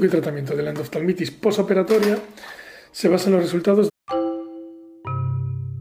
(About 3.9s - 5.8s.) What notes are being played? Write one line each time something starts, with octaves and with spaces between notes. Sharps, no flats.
E4 C5 G5 D6
G2 C3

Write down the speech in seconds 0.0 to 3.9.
y tratamiento de la endoftalmitis posoperatoria se basa en los resultados